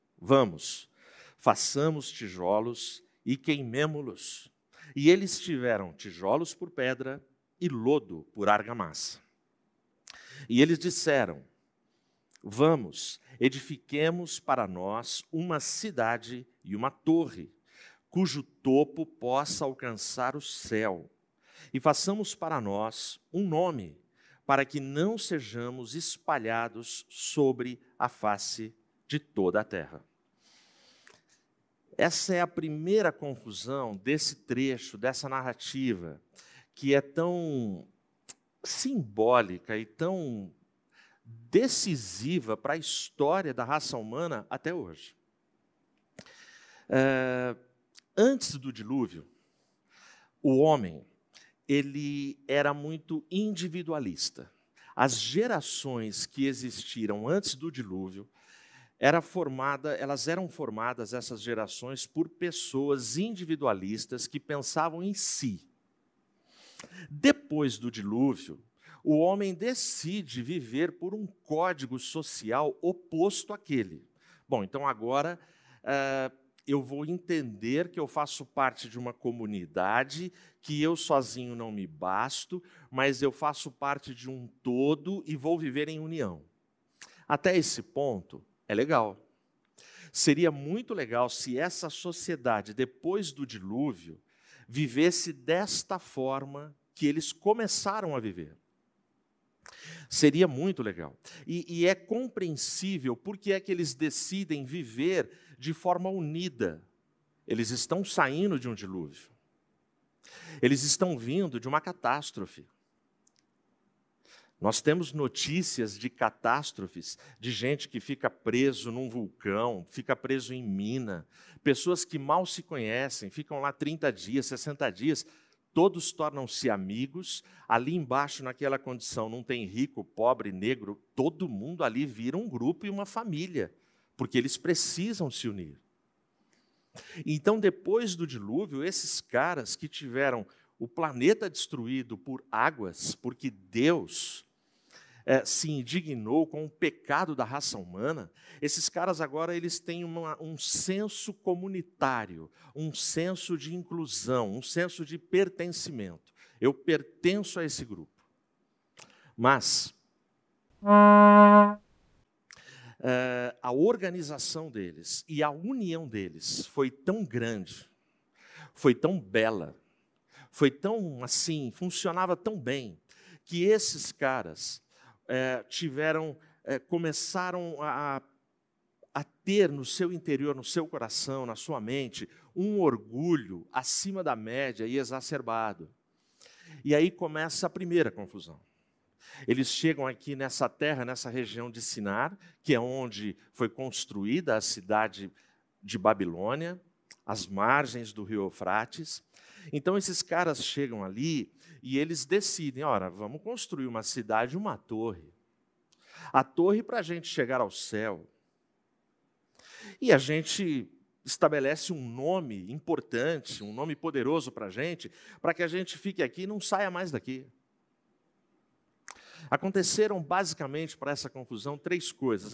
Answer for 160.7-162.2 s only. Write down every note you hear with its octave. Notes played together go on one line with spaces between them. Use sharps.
G#3